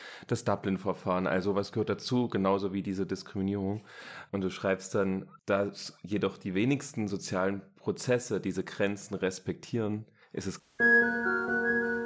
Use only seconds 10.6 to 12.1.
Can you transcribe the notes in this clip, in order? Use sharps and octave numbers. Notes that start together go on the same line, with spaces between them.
A#3 G#6
A#3 F#6
F#4 F6
A#3 F#6
G#6
A#3
F#6